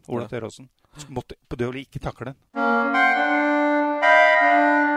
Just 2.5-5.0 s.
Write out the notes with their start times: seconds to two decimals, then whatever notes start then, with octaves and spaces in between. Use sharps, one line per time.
2.55 A#3 C#4
2.94 F#5 G5 C6
3.15 D4
4.02 D#5 F5 G5 B5
4.41 D4